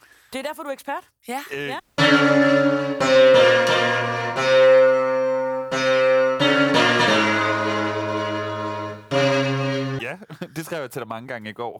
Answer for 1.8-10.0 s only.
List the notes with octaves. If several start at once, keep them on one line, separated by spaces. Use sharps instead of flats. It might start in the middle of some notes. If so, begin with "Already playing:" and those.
C#3 C#4
C3 C4
A#2 A#3
A#2 A#3
C3 C4
C3 C4
C#3 C#4
A#2 A#3
A#3
G#2 G#3
C3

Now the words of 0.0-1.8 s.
Det er derfor, du er ekspert. ja, Øh, Ja.